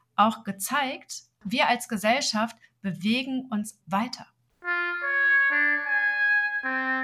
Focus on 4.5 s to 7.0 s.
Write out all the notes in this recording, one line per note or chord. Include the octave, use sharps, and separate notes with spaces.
F4
C#5
D4
G#5
C4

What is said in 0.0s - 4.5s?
auch gezeigt, wir als Gesellschaft bewegen uns weiter.